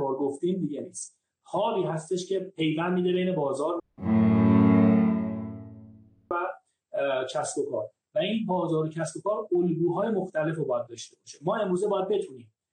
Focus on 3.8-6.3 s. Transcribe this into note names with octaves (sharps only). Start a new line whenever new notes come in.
F#2 A2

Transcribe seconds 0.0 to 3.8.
بار گفتیم دیگه نیست. حالی هستش که پیوند میده بین بازار